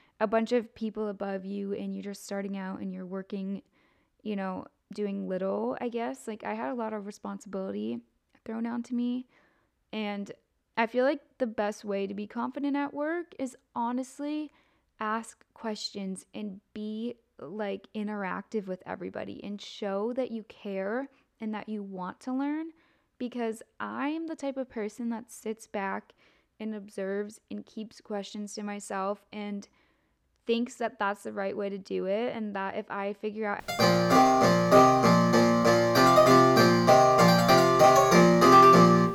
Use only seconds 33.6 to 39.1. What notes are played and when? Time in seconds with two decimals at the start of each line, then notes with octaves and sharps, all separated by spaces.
33.68 F5
33.79 A#2 F3 G5
34.10 C3 D#3 F5
34.41 A#2 F3
34.72 C3 D#3 D#5
35.03 A#2 F3
35.33 A#2 F3
35.65 A#2 F3
35.95 C3 F3 G5
36.06 F5
36.16 D#5
36.26 C3 F3 F5
36.56 A#2 F3 G5
36.88 C3 D#3
37.18 A#2 F3 F5
37.28 G5
37.38 F5
37.48 C3 F3 G5
37.58 F5
37.80 C3 D#3 D#5
37.96 C#5
38.11 A#2 F3 A#4
38.42 C3 F3 G#4
38.52 G4
38.63 G4
38.73 A#2 F3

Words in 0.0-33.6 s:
a bunch of people above you and you're just starting out and you're working, you know, doing little, I guess. Like I had a lot of responsibility thrown onto me. And I feel like the best way to be confident at work is honestly ask questions and be like interactive with everybody and show that you care and that you want to learn because I am the type of person that sits back and observes and keeps questions to myself and thinks that that's the right way to do it and that if I figure out